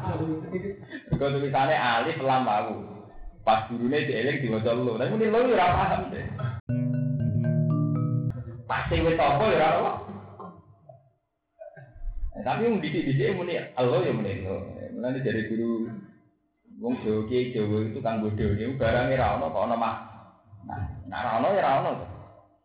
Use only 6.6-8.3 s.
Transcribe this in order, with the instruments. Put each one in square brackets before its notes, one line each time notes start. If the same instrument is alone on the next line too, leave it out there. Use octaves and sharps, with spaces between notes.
[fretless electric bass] B2 [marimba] D3
[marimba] D3
[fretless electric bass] A#2 [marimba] D#3
[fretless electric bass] G#2
A#2
[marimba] D#3
D4
B2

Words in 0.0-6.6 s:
Kalau tulisannya alif lam alu. Pas gurune dieling diwaca lo. Tapi muni lo ora paham deh.